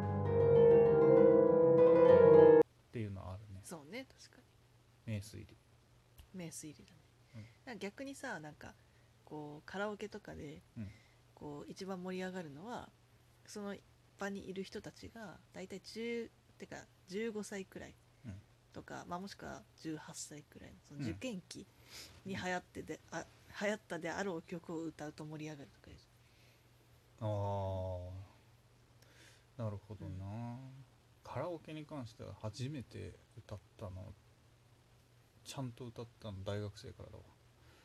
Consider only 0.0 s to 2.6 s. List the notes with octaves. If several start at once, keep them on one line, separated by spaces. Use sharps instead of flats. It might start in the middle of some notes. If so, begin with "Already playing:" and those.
Already playing: G2 D3 G#4
G3
D2 A#4
C#3 A#4
G#3 A4
E3 G4
D#2 A#4
C#3 C5
G3 B4
E3
F2
C#3
F2 B4
C5
E3 B4
F#2 A4 A#4
D#3
G#4
A4